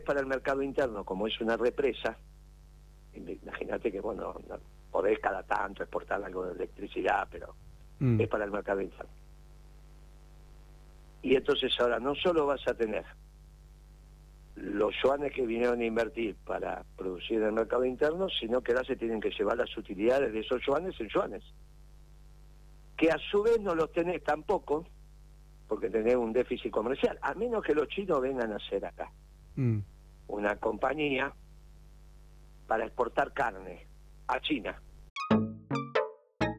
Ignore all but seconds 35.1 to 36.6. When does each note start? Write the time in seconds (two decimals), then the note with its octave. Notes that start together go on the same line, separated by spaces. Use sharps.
35.16 C#6 D#6
35.31 A1 G#2 A3 C#5 D#6
35.71 C#3 A#3 D6
35.95 A4 B4 C5 D5 D#5
36.41 A#1 A2 D#4 A4 G#5 A#6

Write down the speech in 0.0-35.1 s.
para el mercado interno, como es una represa, imagínate que, bueno, podés cada tanto exportar algo de electricidad, pero mm. es para el mercado interno. Y entonces ahora no solo vas a tener los yuanes que vinieron a invertir para producir en el mercado interno, sino que ahora se tienen que llevar las utilidades de esos yuanes en yuanes. Que a su vez no los tenés tampoco, porque tenés un déficit comercial, a menos que los chinos vengan a hacer acá mm. una compañía para exportar carne a China,